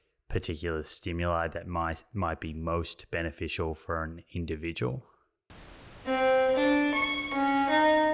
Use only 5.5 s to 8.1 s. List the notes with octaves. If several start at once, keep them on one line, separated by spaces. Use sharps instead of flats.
C4
D4
C#6
C#4
D#4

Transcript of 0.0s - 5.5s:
particular stimuli that might might be most beneficial for an individual.